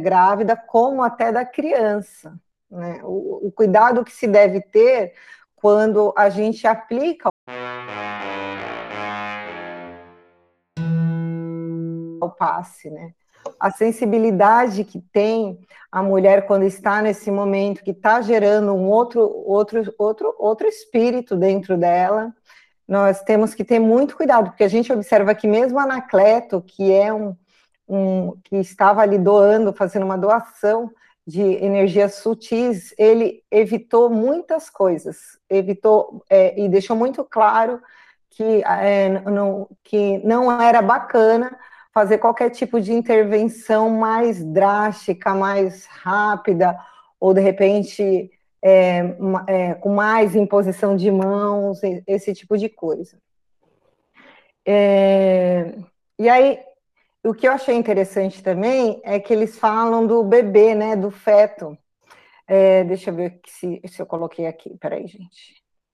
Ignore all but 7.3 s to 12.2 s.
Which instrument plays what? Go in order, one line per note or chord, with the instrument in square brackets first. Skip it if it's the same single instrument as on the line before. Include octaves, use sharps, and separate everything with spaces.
[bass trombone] B2
G#2
G2
A#1
G#2
F2
[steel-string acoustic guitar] E3